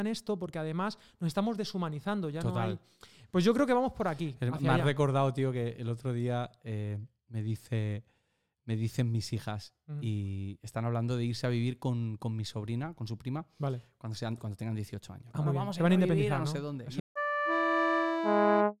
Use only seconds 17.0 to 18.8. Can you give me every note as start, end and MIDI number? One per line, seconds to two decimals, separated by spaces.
17.17 18.16 74
17.48 18.60 64
18.25 18.67 56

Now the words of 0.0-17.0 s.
en esto porque además nos estamos deshumanizando. Ya no Total. hay. Pues yo creo que vamos por aquí. Me has recordado, tío, que el otro día eh, me dice me dicen mis hijas Ujú. y están hablando de irse a vivir con, con mi sobrina, con su prima, Vale. cuando sean cuando tengan 18 años. Ah, bien. vamos Se van a independizar, no, ¿no? sé dónde. Eso